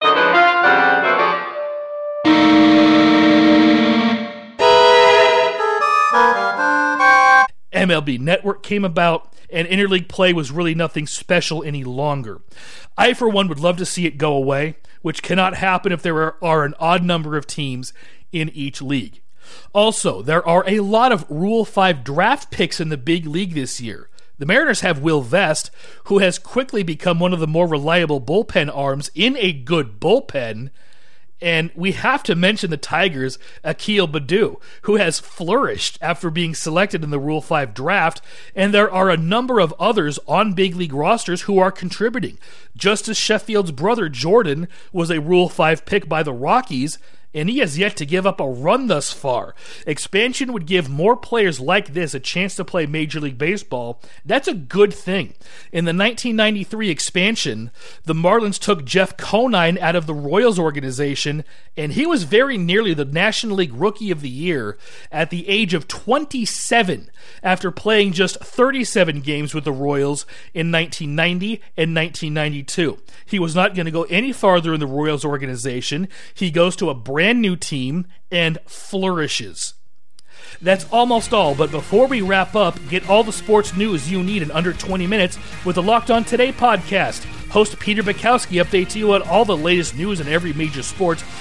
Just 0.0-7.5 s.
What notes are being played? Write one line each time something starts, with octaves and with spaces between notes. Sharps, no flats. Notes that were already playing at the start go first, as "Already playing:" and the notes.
F#2 D3 D#5
F3 G#3 C#4 D4 E4 B4
F4
F2 C#3 G3 C5 D5 F#5
B2 F3 F#3 A#3 F#4 E5
F3 G#4 A4 C#5 D5
D5
A3 A#3 D#4
G#4 B4 E5 A#5
G#4 A4
D5 D#6
A#3 A#4 B4 G#5
G3 F5
D4 C5
C5 G5 C#6